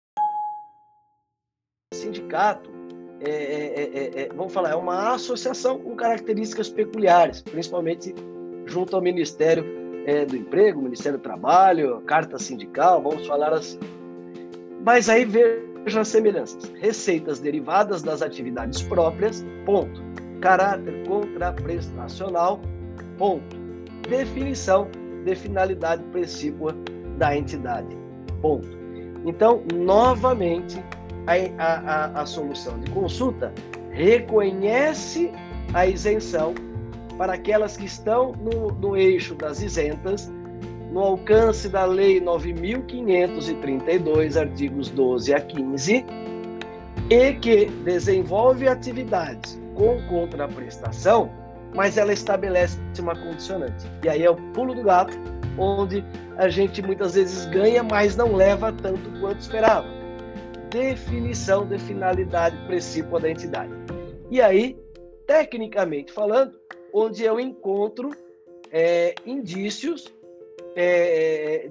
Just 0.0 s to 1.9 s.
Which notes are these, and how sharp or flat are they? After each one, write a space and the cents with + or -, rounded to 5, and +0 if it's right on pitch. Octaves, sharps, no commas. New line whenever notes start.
G#5 +20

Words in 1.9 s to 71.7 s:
sindicato, é, é, é, é vamos falar, é uma associação com características peculiares, principalmente junto ao Ministério é, do Emprego, Ministério do Trabalho, Carta Sindical, vamos falar assim. Mas aí veja as semelhanças. Receitas derivadas das atividades próprias, ponto. Caráter contraprestacional, ponto. Definição de finalidade precípua da entidade, ponto. Então, novamente, a, a, a solução de consulta reconhece a isenção para aquelas que estão no, no eixo das isentas, no alcance da Lei 9.532, artigos 12 a 15, e que desenvolve atividades com contraprestação, mas ela estabelece uma condicionante. E aí é o pulo do gato, onde a gente muitas vezes ganha, mas não leva tanto quanto esperava. Definição de finalidade precípua da entidade. E aí, tecnicamente falando, onde eu encontro é, indícios é,